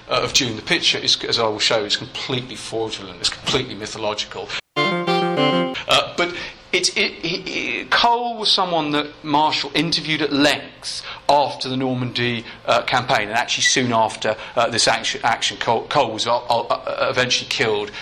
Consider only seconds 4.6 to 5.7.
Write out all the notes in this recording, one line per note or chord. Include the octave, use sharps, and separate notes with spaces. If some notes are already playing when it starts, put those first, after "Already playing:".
D3 F4
G3
F3
F3 G4
F3
D3 C4
F3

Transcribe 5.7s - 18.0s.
but it, it, Cole was someone that Marshall interviewed at length after the Normandy uh, campaign, and actually soon after uh, this action, action Cole, Cole was uh, uh eventually killed